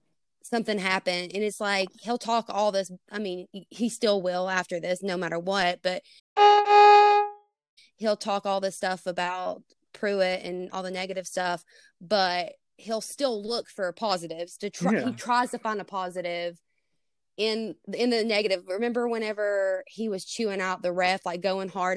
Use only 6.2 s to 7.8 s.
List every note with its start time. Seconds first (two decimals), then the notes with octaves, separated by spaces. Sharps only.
6.38 G#4
6.67 G#4